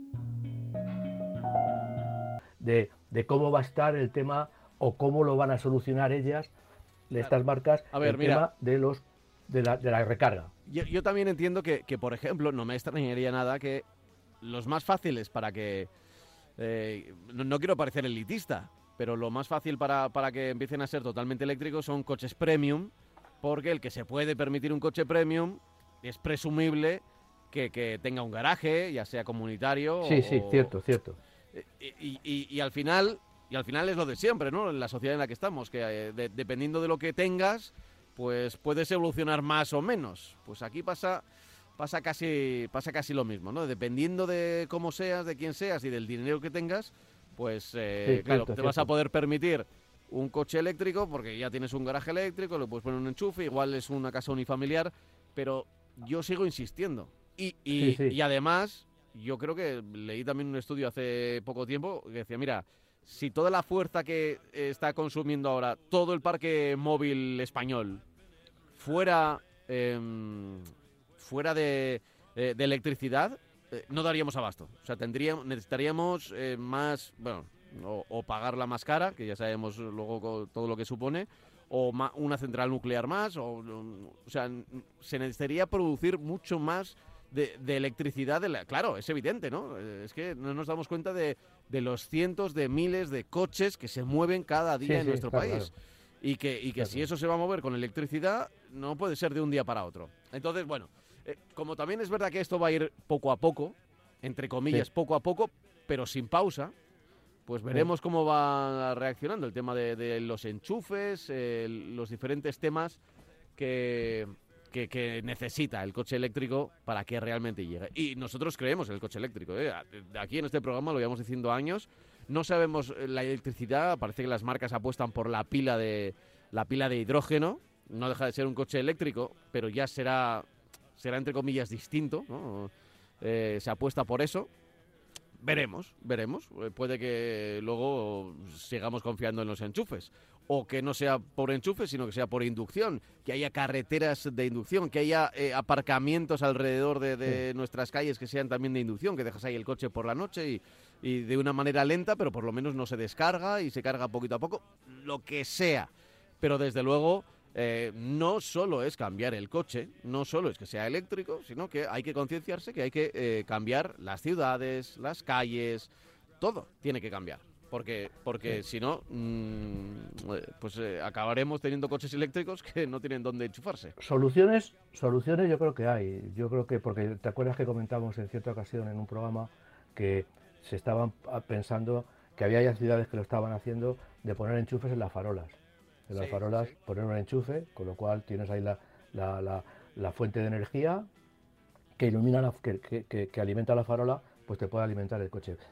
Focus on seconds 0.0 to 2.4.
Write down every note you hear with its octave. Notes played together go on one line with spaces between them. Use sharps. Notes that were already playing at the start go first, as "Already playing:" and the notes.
Already playing: C#4
A#2
C#4
F#3 D#5
C#4
D#5
A#2
F#5
F5
A#2 D#5
A#2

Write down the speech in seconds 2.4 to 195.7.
de, de cómo va a estar el tema o cómo lo van a solucionar ellas, de estas marcas, A ver, el mira. tema de los de la, de la recarga. Yo, yo también entiendo que, que, por ejemplo, no me extrañaría nada que los más fáciles para que... eh, no, no quiero parecer elitista, pero lo más fácil para, para que empiecen a ser totalmente eléctricos son coches premium, porque el que se puede permitir un coche premium es presumible que, que tenga un garaje, ya sea comunitario Sí, o- sí, cierto, cierto. y, y- y- al final y al final es lo de siempre, ¿no? En la sociedad en la que estamos, que eh, de- dependiendo de lo que tengas, pues puedes evolucionar más o menos. Pues aquí pasa pasa casi pasa casi lo mismo, ¿no? Dependiendo de cómo seas, de quién seas y del dinero que tengas, pues eh, Sí, claro, cierto, te vas a poder permitir un coche eléctrico porque ya tienes un garaje eléctrico, le puedes poner un enchufe, igual es una casa unifamiliar, pero yo sigo insistiendo. Y, y- Sí, sí. y además, yo creo que leí también un estudio hace poco tiempo que decía, mira, si toda la fuerza que eh, está consumiendo ahora todo el parque móvil español fuera em, fuera de, eh, de electricidad, eh, no daríamos abasto. O sea, tendríamos, necesitaríamos eh, más, bueno, o, o pagarla más cara, que ya sabemos luego todo lo que supone, o ma- una central nuclear más, o, o sea, se necesitaría producir mucho más de, de electricidad. de la- claro, es evidente, ¿no? Es que no nos damos cuenta de, de los cientos de miles de coches que se mueven cada día Sí, en sí, nuestro claro, país. claro. Y que, y que Claro. si eso se va a mover con electricidad, no puede ser de un día para otro. Entonces, bueno, eh, como también es verdad que esto va a ir poco a poco, entre comillas, Sí. poco a poco, pero sin pausa, pues veremos cómo va reaccionando el tema de, de los enchufes, eh, los diferentes temas que, que, que necesita el coche eléctrico para que realmente llegue. Y nosotros creemos en el coche eléctrico. ¿eh? Aquí en este programa lo llevamos diciendo años. No sabemos eh, la electricidad, parece que las marcas apuestan por la pila de la pila de hidrógeno. No deja de ser un coche eléctrico, pero ya será será entre comillas distinto. Eh, se apuesta por eso. Veremos, veremos. Puede que luego sigamos confiando en los enchufes. O que no sea por enchufe, sino que sea por inducción, que haya carreteras de inducción, que haya eh, aparcamientos alrededor de, nuestras calles que sean también de inducción, que dejas ahí el coche por la noche y, y, de una manera lenta, pero por lo menos no se descarga y se carga poquito a poco, lo que sea. Pero desde luego eh, no solo es cambiar el coche, no solo es que sea eléctrico, sino que hay que concienciarse que hay que eh, cambiar las ciudades, las calles, todo tiene que cambiar porque porque si no mm, pues eh, acabaremos teniendo coches eléctricos que no tienen dónde enchufarse. Soluciones soluciones yo creo que hay. Yo creo que porque te acuerdas que comentamos en cierta ocasión en un programa que se estaban pensando que había ya ciudades que lo estaban haciendo de poner enchufes en las farolas. En las farolas poner un enchufe con lo cual tienes ahí la, la, la, fuente de energía que ilumina la, que, que, que alimenta la farola pues te puede alimentar el coche.